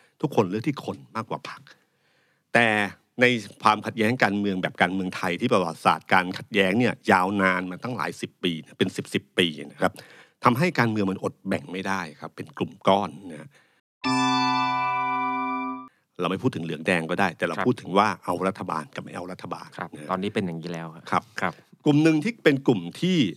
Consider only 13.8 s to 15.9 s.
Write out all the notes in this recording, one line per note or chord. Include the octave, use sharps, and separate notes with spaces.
C3 F#5 A5 B5 D6